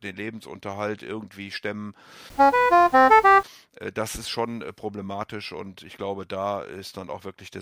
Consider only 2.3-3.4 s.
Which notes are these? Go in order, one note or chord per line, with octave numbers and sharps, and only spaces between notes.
C#4
B4
F4
C4
A4
G4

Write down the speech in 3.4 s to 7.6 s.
Äh, das ist schon äh, problematisch und ich glaube, da ist dann auch wirklich der